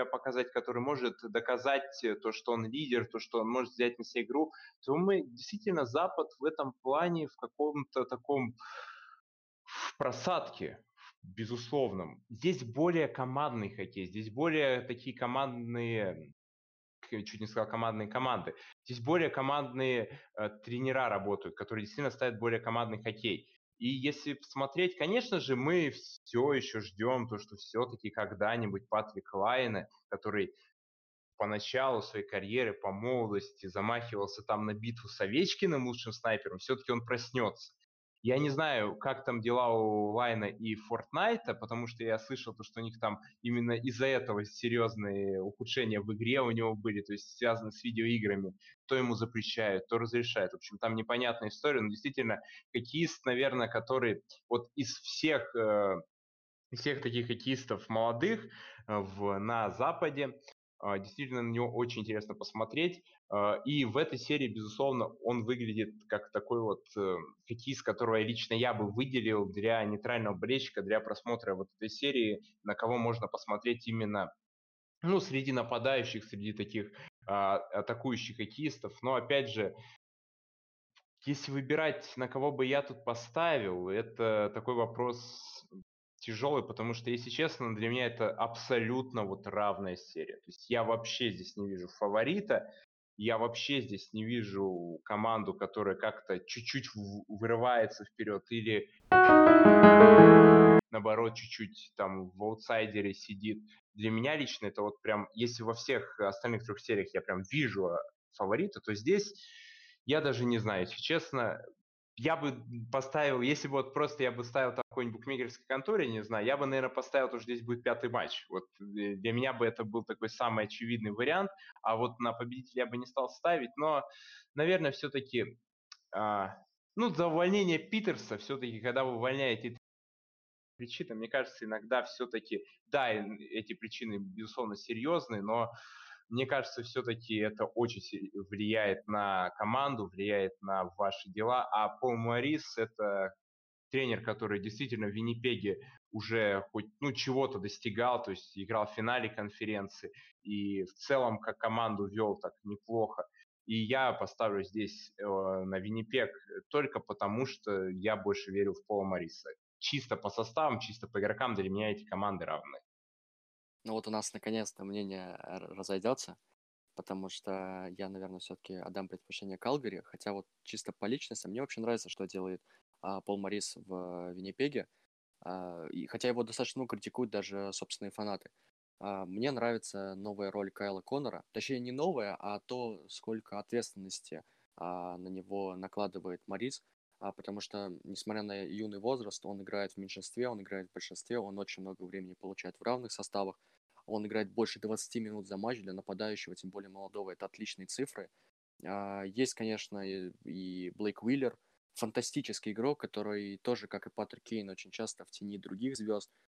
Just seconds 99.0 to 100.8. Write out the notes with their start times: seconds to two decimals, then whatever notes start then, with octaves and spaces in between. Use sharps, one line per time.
99.12 F#4
99.29 D#4
99.47 E4
99.65 G#3
99.83 G#3
100.00 A3
100.18 E3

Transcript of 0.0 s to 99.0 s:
показать, который может доказать то, что он лидер, то, что он может взять на себя игру, то мы действительно Запад в этом плане в каком-то таком в просадке, безусловном. Здесь более командный хоккей, здесь более такие командные чуть не сказал командные команды. Здесь более командные э, тренера работают, которые действительно ставят более командный хоккей. И если посмотреть, конечно же, мы все еще ждем то, что все-таки когда-нибудь Патрик Лайна, который поначалу своей карьеры, по молодости замахивался там на битву с Овечкиным, лучшим снайпером, все-таки он проснется. Я не знаю, как там дела у Лайна и Фортнайта, потому что я слышал, то, что у них там именно из-за этого серьезные ухудшения в игре у него были, то есть связаны с видеоиграми. То ему запрещают, то разрешают. В общем, там непонятная история, но действительно, хоккеист, наверное, который вот из всех э, всех таких хоккеистов молодых э, в, на Западе, действительно на него очень интересно посмотреть. А, и в этой серии, безусловно, он выглядит как такой вот э, хоккеист, которого лично я бы выделил для нейтрального болельщика, для просмотра вот этой серии, на кого можно посмотреть именно ну, среди нападающих, среди таких а, атакующих хоккеистов. Но, опять же, если выбирать, на кого бы я тут поставил, это такой вопрос тяжелый, потому что, если честно, для меня это абсолютно вот равная серия. То есть я вообще здесь не вижу фаворита, я вообще здесь не вижу команду, которая как-то чуть-чуть вырывается вперед или,